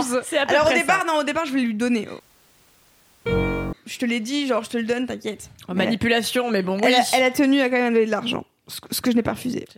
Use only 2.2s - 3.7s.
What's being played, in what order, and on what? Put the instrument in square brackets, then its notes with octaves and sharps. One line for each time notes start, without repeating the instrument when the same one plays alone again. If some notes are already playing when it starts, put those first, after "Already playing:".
[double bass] F#1 [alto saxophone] A#4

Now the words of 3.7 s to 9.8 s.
Je te l'ai dit, genre, je te le donne, t'inquiète. En manipulation, mais bon, oui. Elle, a, elle a tenu à quand même donner de l'argent. Ce que, ce que je n'ai pas refusé.